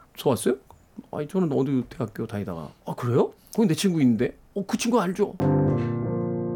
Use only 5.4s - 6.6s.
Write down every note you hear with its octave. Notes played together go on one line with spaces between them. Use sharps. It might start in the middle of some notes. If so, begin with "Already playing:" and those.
Already playing: G2 D3 G3 C4 F4
A#2
F3 A#3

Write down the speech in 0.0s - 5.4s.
왔어요? 아니 저는 어디 대학교 다니다가 아 그래요? 거기 내 친구 있는데 어그 친구 알죠?